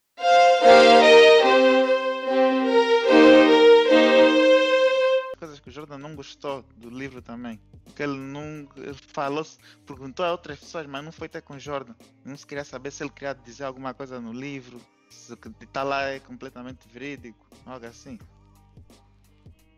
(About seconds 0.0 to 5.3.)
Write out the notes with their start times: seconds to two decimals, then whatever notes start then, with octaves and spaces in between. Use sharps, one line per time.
0.21 C5 F5
0.62 A#3 D#4 G4 C5 F5
1.02 A#4 D#5
1.44 C4 G4 C5
1.85 C5
2.26 C4 G4 C5
2.66 A#4
3.07 A#3 D#4 G4 C5
3.48 A#4
3.89 A#3 D#4 G4 C5